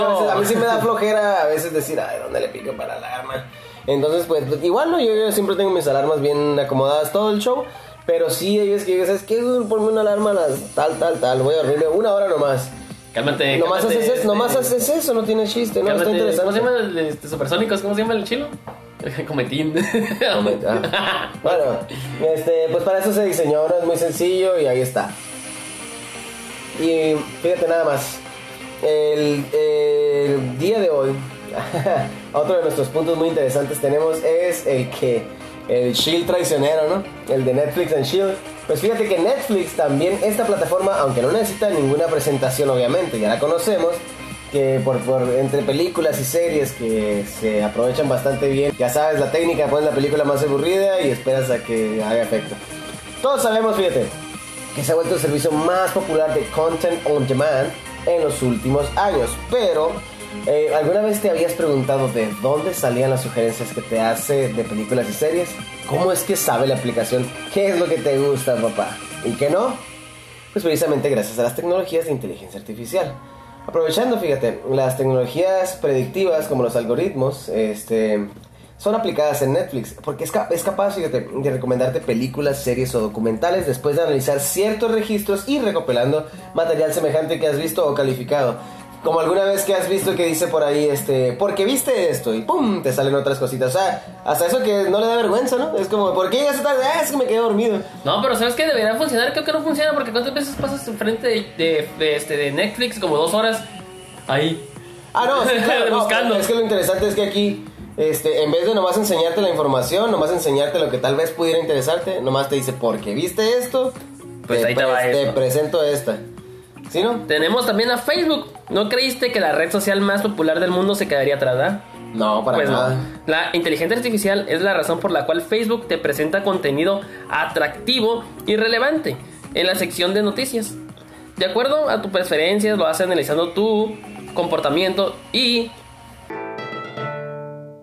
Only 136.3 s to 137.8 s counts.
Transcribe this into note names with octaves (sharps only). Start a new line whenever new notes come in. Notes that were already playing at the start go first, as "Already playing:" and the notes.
Already playing: A2 E3 A3 G4 A4
E5
E5
F5
D3 A3 E5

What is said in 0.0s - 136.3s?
a, veces, a mí sí me da flojera a veces decir, ay, ¿dónde le pico para la alarma? Entonces, pues, pues, igual, ¿no? Yo, yo siempre tengo mis alarmas bien acomodadas todo el show. Pero sí, hay veces que digo, ¿sabes qué? Ponme una alarma a las tal, tal, tal. Voy a dormirme una hora nomás. Cálmate. nomás, cálmate, haces eso, nomás este, haces eso, no tiene chiste, ¿no? Está interesante. ¿Cómo se llama el este, supersónicos? ¿Cómo se llama el chilo? Cometín. Ah, Bueno, este, pues para eso se diseñó, ¿no? Es muy sencillo y ahí está. Y fíjate nada más, el, el día de hoy, otro de nuestros puntos muy interesantes tenemos es el que el Shield traicionero, ¿no? El de Netflix and Shield. Pues fíjate que Netflix también, esta plataforma, aunque no necesita ninguna presentación, obviamente, ya la conocemos, que por, por entre películas y series que se aprovechan bastante bien. Ya sabes, la técnica, pones la película más aburrida y esperas a que haga efecto. Todos sabemos, fíjate, que se ha vuelto el servicio más popular de content on demand en los últimos años. Pero, eh, ¿alguna vez te habías preguntado de dónde salían las sugerencias que te hace de películas y series? ¿Cómo es que sabe la aplicación qué es lo que te gusta, papá? ¿Y qué no? Pues precisamente gracias a las tecnologías de inteligencia artificial. Aprovechando, fíjate, las tecnologías predictivas como los algoritmos, este, son aplicadas en Netflix porque es, es capaz, fíjate, de recomendarte películas, series o documentales después de analizar ciertos registros y recopilando material semejante que has visto o calificado. Como alguna vez que has visto que dice por ahí, este, porque viste esto y pum, te salen otras cositas. O sea, hasta eso que no le da vergüenza, ¿no? Es como, ¿por qué llegaste tarde? Ah, es que me quedé dormido. No, pero ¿sabes qué? Debería funcionar. Creo que no funciona porque ¿cuántas veces pasas enfrente de, de, de, este, de Netflix? Como dos horas ahí. Ah, no, sí, claro, no, Buscando. Es que lo interesante es que aquí, este, en vez de nomás enseñarte la información, nomás enseñarte lo que tal vez pudiera interesarte, nomás te dice, porque viste esto, Pues te, ahí te va te esto. presento esta. ¿Sí, no? Tenemos también a Facebook. ¿No creíste que la red social más popular del mundo se quedaría atrás? ¿verdad? No, para Pues no. nada. La inteligencia artificial es la razón por la cual Facebook te presenta contenido atractivo y relevante en la sección de noticias. De acuerdo a tus preferencias, lo hace analizando tu comportamiento y,